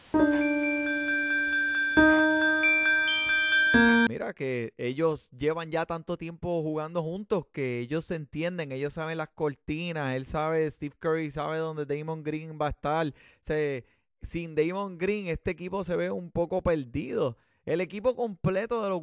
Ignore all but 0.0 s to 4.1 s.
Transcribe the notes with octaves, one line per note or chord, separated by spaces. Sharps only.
D#4
D4 G6
D7
D7
G6
G6
G6
G6
G6
D#4 G6
G6
G6
D7
G6
G7
G6
G6
A#3 G#6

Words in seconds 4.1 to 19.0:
mira que ellos llevan ya tanto tiempo jugando juntos que ellos se entienden, ellos saben las cortinas, él sabe, Steve Curry sabe dónde Damon Green va a estar. Se- sin Damon Green, este equipo se ve un poco perdido. El equipo completo de los